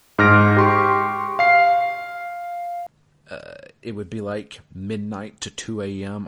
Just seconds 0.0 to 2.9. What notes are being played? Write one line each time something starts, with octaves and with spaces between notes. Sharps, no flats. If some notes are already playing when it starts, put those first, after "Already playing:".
G#2 F6 A#6 D7
G4 C6 C#6
F5 C7